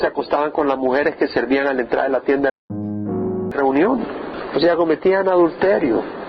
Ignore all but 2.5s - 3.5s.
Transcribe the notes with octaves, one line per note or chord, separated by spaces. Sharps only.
G#2
F#3 A#3 C#4